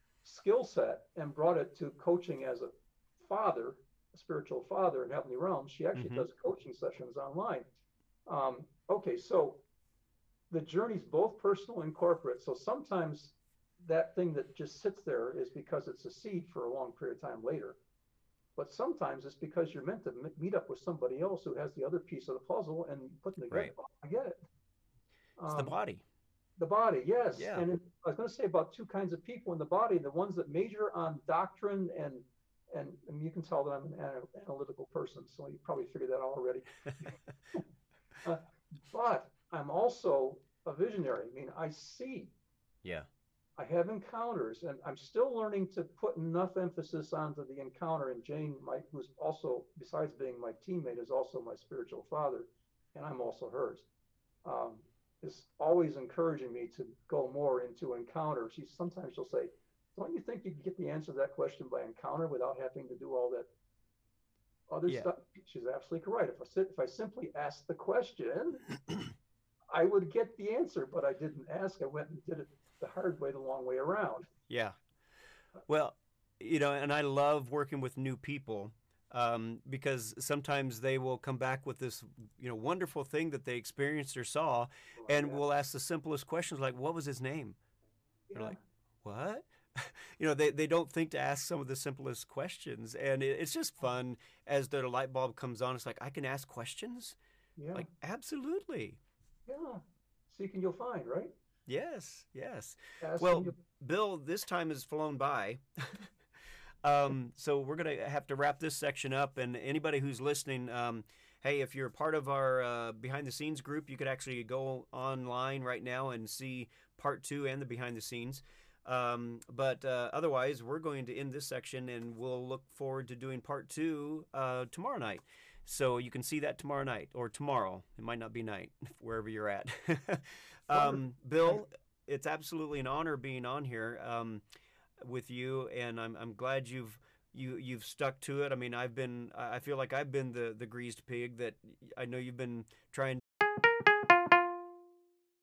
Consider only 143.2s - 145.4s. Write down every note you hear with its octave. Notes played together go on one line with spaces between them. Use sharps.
G#4
A#4
G#4
F4
F4